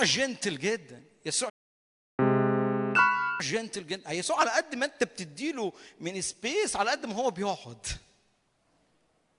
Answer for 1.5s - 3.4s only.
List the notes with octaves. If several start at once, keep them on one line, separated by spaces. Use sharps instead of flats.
C3 G#3
B5 C#6 F6 F#6 E7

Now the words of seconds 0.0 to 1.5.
gentle جدا. يسوع